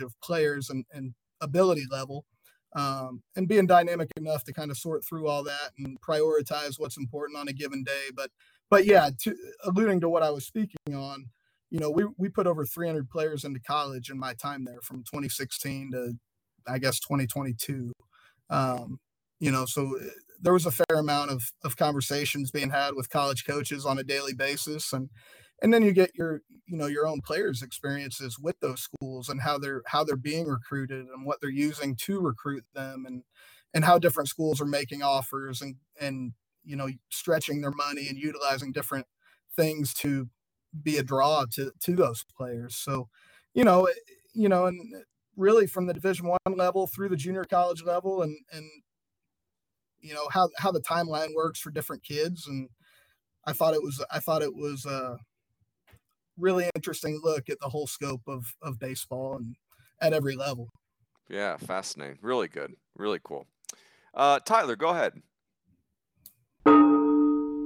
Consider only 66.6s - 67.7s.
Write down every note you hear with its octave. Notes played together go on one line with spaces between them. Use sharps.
D4 A4 A#5 D#6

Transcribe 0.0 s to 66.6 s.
of players and, and ability level. Um, and being dynamic enough to kind of sort through all that and prioritize what's important on a given day. But but yeah, to, alluding to what I was speaking on, you know, we we put over 300 players into college in my time there from 2016 to I guess 2022. Um, you know, so uh, there was a fair amount of, of conversations being had with college coaches on a daily basis. And, and then you get your, you know, your own players experiences with those schools and how they're, how they're being recruited and what they're using to recruit them and, and how different schools are making offers and, and, you know, stretching their money and utilizing different things to be a draw to, to those players. So, you know, you know, and really from the division one level through the junior college level and and you know how how the timeline works for different kids. And i thought it was i thought it was a really interesting look at the whole scope of of baseball and at every level. Yeah fascinating. Really good. Really cool. Uh tyler go ahead.